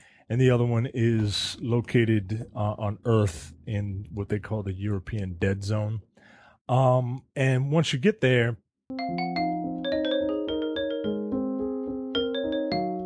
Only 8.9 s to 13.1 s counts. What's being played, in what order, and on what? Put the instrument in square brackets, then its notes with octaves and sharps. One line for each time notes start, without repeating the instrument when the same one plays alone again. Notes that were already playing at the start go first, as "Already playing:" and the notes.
Already playing: [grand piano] C4
[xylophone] F5
[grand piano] F3
[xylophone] F#5
[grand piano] D#4 [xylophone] F5
[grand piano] C4
[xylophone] C#5
[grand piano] D#4 [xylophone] D#5
[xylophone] C5
C#5
[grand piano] D#4
[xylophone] G#4
[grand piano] D#4 [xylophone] A#4
[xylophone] A#4
[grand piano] D#4 [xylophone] C#5
[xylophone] A#4
[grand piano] G#3 [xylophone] A#4
[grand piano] C4
G#4
C4
[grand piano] C4 [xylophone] A#4
[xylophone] C#5
[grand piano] D#4
[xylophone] C#5
[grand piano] F#3 [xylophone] F5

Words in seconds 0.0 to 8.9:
and the other one is located uh, on Earth in what they call the European Dead Zone. Um, and once you get there,